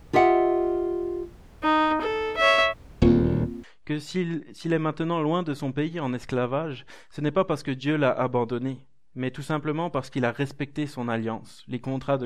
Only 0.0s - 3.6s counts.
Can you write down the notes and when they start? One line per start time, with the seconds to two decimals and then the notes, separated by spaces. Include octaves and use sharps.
0.13 F4 G4 D#5 E5 F#5
1.63 D#4
2.01 A4
2.37 C#5 E5
3.02 D#1 D2 A#3 C4 F4